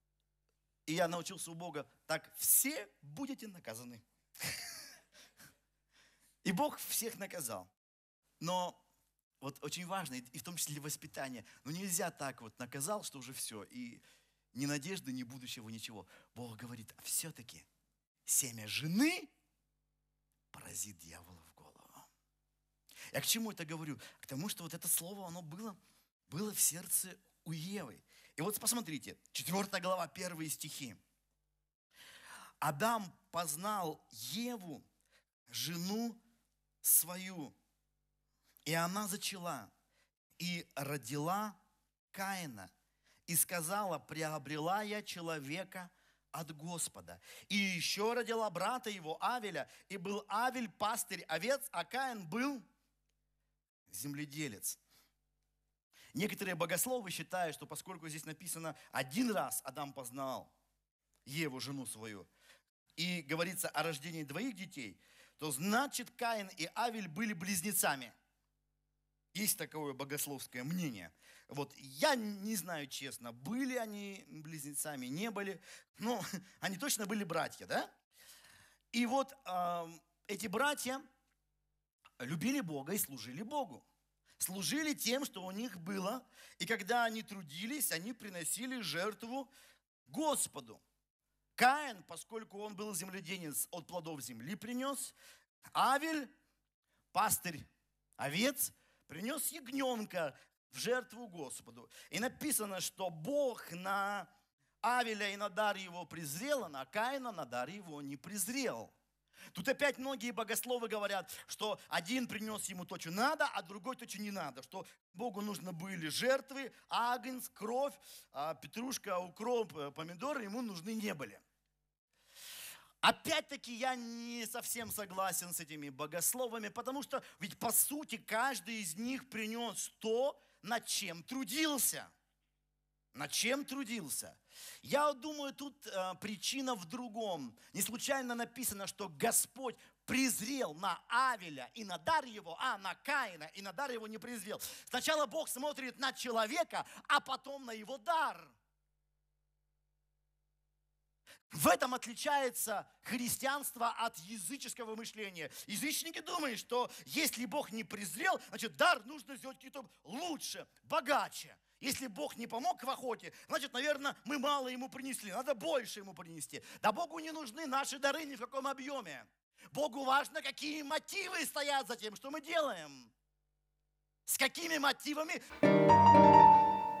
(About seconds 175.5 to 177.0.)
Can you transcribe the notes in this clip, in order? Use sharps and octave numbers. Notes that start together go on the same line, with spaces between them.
D#3 G3 D4
G2 A#5
A#5
D#3 G3 D4
A5
A#5
A5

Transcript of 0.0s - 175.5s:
и я научился у Бога, так все будете наказаны. И Бог всех наказал. Но вот очень важно, и в том числе воспитание, но нельзя так вот наказал, что уже все, и ни надежды, ни будущего, ничего. Бог говорит, а все-таки семя жены поразит дьявола в голову. Я к чему это говорю? К тому, что вот это слово, оно было, было в сердце у Евы. И вот посмотрите, 4 глава, первые стихи. Адам познал Еву, жену свою, и она зачала, и родила Каина, и сказала, приобрела я человека от Господа. И еще родила брата его, Авеля, и был Авель пастырь овец, а Каин был земледелец. Некоторые богословы считают, что поскольку здесь написано один раз Адам познал Еву, жену свою, и говорится о рождении двоих детей, то значит Каин и Авель были близнецами. Есть такое богословское мнение. Вот я не знаю честно, были они близнецами, не были, но они точно были братья, да? И вот э, эти братья любили Бога и служили Богу. Служили тем, что у них было, и когда они трудились, они приносили жертву Господу. Каин, поскольку он был земледенец, от плодов земли принес. Авель, пастырь овец, принес ягненка в жертву Господу. И написано, что Бог на Авеля и на дар его презрел, а на Каина на дар его не презрел. Тут опять многие богословы говорят, что один принес ему то, что надо, а другой то, что не надо. Что Богу нужны были жертвы, агнец, кровь, а петрушка, укроп, э, помидоры ему нужны не были. Опять-таки я не совсем согласен с этими богословами, потому что ведь по сути каждый из них принес то, над чем трудился. Над чем трудился? Я думаю, тут э, причина в другом. Не случайно написано, что Господь презрел на Авеля и на дар его, а на Каина и на дар его не презрел. Сначала Бог смотрит на человека, а потом на его дар. В этом отличается христианство от языческого мышления. Язычники думают, что если Бог не презрел, значит дар нужно сделать какие-то лучше, богаче. Если Бог не помог в охоте, значит, наверное, мы мало ему принесли, надо больше ему принести. Да Богу не нужны наши дары ни в каком объеме. Богу важно, какие мотивы стоят за тем, что мы делаем. С какими мотивами